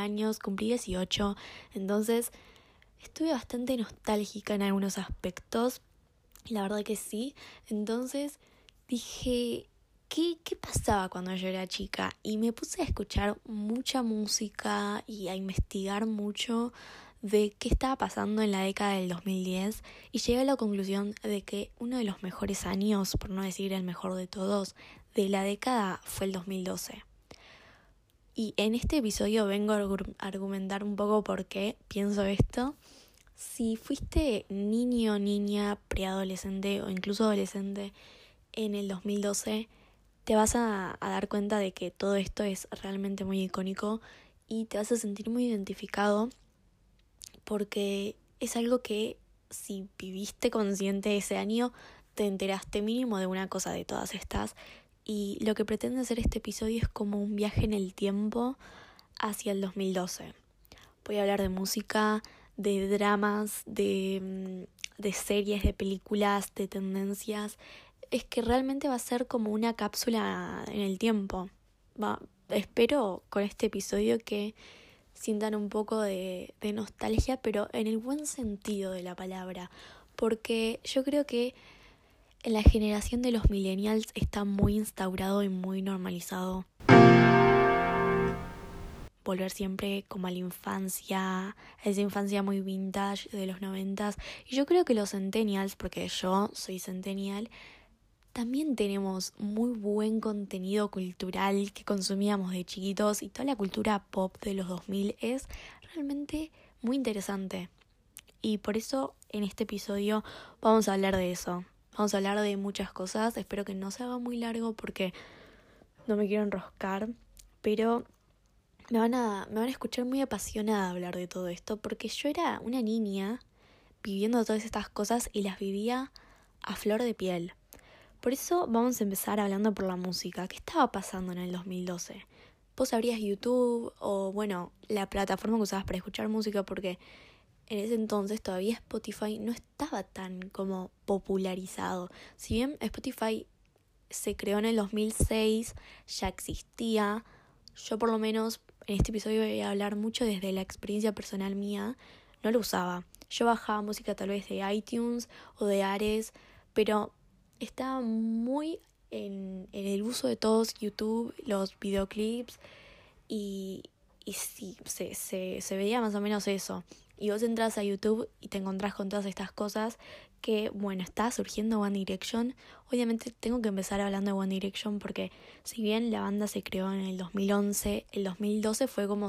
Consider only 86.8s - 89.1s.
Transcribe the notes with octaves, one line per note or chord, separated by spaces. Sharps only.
C3 F3 A#3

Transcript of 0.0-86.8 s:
años, cumplí 18, entonces estuve bastante nostálgica en algunos aspectos, la verdad que sí, entonces dije, ¿Qué, ¿qué, pasaba cuando yo era chica? Y me puse a escuchar mucha música y a investigar mucho de qué estaba pasando en la década del 2010 y llegué a la conclusión de que uno de los mejores años, por no decir el mejor de todos, de la década fue el 2012. Y en este episodio vengo a argumentar un poco por qué pienso esto. Si fuiste niño, niña, preadolescente o incluso adolescente en el 2012, te vas a, dar cuenta de que todo esto es realmente muy icónico y te vas a sentir muy identificado porque es algo que si viviste consciente ese año, te enteraste mínimo de una cosa de todas estas. Y lo que pretende hacer este episodio es como un viaje en el tiempo hacia el 2012. Voy a hablar de música, de dramas, de, mm, de series, de películas, de tendencias. Es que realmente va a ser como una cápsula en el tiempo. Espero con este episodio que sientan un poco de, de nostalgia, pero en el buen sentido de la palabra, porque yo creo que en la generación de los millennials está muy instaurado y muy normalizado